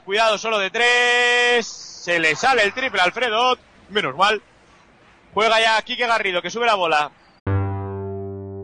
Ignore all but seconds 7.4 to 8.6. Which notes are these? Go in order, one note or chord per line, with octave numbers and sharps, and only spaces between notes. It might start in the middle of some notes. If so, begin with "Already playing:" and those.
G2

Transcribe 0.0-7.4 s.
Cuidado, solo de tres. Se le sale el triple a Alfredo Ott. Menos mal. Juega ya Quique Garrido, que sube la bola.